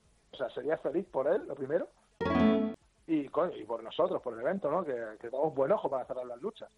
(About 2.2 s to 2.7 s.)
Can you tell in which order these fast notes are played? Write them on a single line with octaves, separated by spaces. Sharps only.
A#4 C#4 E4 B3 A3